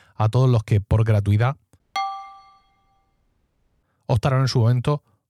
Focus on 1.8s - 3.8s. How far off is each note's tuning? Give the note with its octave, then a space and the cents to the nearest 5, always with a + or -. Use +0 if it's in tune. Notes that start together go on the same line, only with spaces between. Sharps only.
G5 +0 D6 +0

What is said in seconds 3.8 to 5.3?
optaron en su momento